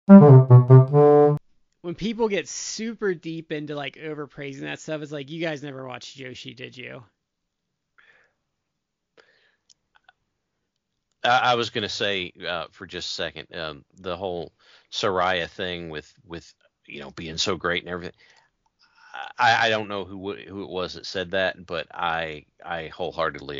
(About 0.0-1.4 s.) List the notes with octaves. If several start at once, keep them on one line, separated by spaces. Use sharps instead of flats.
G3
D3
C3
B2
C3
D3